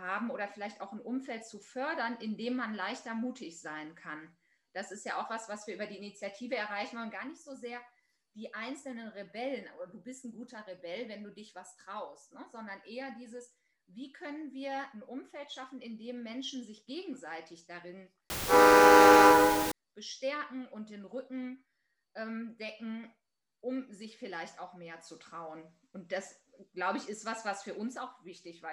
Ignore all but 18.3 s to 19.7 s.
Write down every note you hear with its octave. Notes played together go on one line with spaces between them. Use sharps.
G3 B3 D#4 G#4 B4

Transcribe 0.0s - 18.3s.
haben oder vielleicht auch ein Umfeld zu fördern, in dem man leichter mutig sein kann. Das ist ja auch was, was wir über die Initiative erreichen wollen. Gar nicht so sehr die einzelnen Rebellen, oder du bist ein guter Rebell, wenn du dich was traust, ne? sondern eher dieses, wie können wir ein Umfeld schaffen, in dem Menschen sich gegenseitig darin